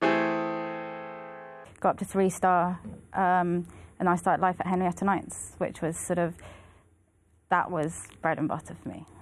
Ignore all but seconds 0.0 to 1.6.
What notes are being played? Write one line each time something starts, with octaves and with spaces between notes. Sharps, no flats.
E3 A3 C4 G#4